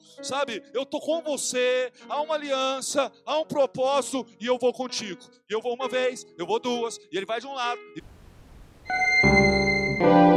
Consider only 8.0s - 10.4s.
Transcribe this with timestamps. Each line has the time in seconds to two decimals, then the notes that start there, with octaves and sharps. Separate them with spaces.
8.90 F#5 C7
9.23 C#2 G3
10.00 F3 D4 G4 B4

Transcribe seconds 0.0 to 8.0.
sabe? Eu estou com você, há uma aliança, há um propósito, e eu vou contigo. E eu vou uma vez, eu vou duas, e ele vai de um lado e